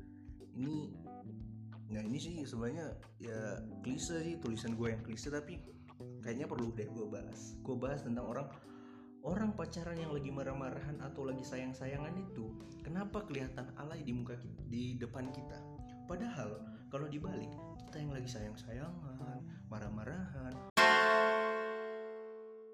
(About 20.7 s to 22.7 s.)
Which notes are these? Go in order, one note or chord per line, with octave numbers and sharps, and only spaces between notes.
A3 F#4 C5 F5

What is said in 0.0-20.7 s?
ini nah ini sih sebenarnya ya klise sih tulisan gue yang klise tapi kayaknya perlu deh gue bahas gue bahas tentang orang orang pacaran yang lagi marah-marahan atau lagi sayang-sayangan itu kenapa kelihatan alay di muka kita, di depan kita? Padahal kalau dibalik kita yang lagi sayang-sayangan marah-marahan